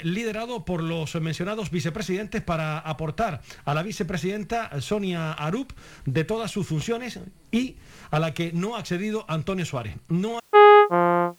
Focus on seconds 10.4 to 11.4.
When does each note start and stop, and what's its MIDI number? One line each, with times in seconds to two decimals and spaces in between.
10.54 10.82 68
10.91 11.27 53